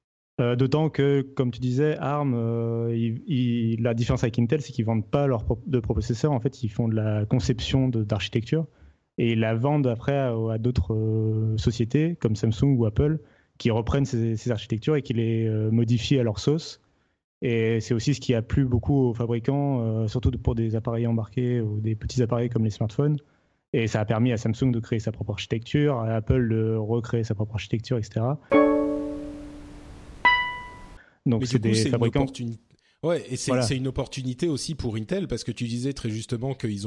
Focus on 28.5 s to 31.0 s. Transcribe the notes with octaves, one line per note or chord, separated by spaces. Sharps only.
D4 A4 C#5 C#6
B5